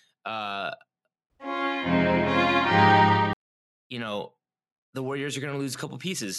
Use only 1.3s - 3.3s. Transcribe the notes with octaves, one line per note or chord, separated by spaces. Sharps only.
C#4 F4
F2 C3 F3 G#3 C4 D#4
C#4 F4
G#2 F3 G#3 D#4 G4